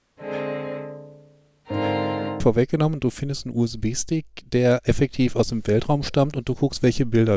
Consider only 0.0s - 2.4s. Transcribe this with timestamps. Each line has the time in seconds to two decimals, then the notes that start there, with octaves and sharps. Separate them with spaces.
0.19 D3 G#3 C4
1.69 G#2 D3 G#3 C4 F4 A#4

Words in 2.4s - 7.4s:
vorweggenommen. Du findest einen USB-Stick, der effektiv aus dem Weltraum stammt und du guckst, welche Bilder